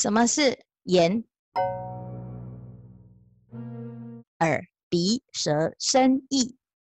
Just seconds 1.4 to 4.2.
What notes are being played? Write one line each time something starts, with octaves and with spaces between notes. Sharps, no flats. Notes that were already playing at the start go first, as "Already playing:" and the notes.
B1 G#2 C#5 F#5 A#5
B2 A#3